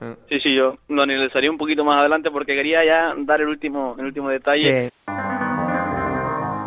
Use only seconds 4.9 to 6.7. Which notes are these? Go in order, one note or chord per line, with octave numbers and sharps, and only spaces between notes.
G2 D4
C4
G2
B3
D#3 B3
F2
D4
G#3 C4
D4
C2
C4
D#3 D4
C4
D#3
G#2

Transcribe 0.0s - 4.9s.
Sí, sí, yo lo analizaría un poquito más adelante porque quería ya dar el último, el último detalle.